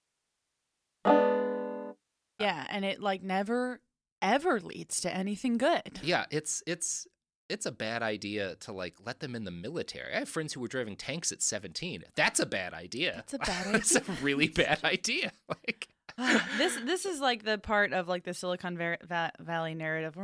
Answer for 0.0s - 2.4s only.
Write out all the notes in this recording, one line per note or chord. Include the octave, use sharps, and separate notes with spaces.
G#3 B3 D4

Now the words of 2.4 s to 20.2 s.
yeah, and it like never ever leads to anything good. yeah, it's it's it's a bad idea to like let them in the military. I have friends who were driving tanks at 17. That's a bad idea. That's a bad idea. That's a really bad idea. Like this this is like the part of like the Silicon Va- Va- Valley narrative where